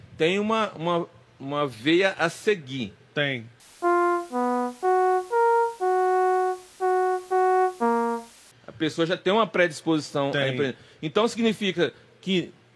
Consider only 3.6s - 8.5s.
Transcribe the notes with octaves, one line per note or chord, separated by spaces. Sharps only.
F4
B3
F#4
A#4
F#4
F#4
F#4
A#3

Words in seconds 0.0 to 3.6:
tem uma, uma, uma veia a seguir. Tem.